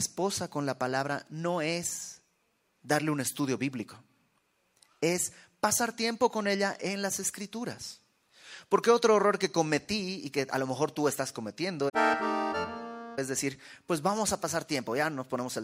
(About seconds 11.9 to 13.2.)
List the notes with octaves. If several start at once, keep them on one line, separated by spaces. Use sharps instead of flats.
A#3 D#4 A4 A#4 E5 G5
A3 D#4 G4
F2 A4 D5 F6
A#3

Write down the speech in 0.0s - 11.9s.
esposa con la palabra no es darle un estudio bíblico. Es pasar tiempo con ella en las escrituras. Porque otro error que cometí y que a lo mejor tú estás cometiendo